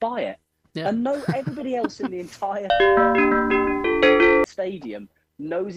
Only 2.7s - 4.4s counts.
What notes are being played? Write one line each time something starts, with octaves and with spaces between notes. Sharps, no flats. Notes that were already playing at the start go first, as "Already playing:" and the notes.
Already playing: D5 F5
G4
A#3
D4 G4
A#3
D4 G4
D4
F4 A4
D4 A4 C5
F4 A4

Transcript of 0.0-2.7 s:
buy it, Yeah. and no, everybody else in the entire